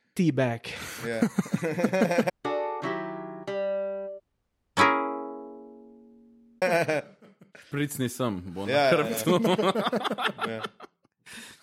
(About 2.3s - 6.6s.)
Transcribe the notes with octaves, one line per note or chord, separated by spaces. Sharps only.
D4 F#4 G#4 A4 D5
D#3 F#3 E4 G4
G3
A#3 C#4 E4 G#4 A#4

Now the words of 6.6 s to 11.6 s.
Pricni sem, bo na Ja, ja, ja.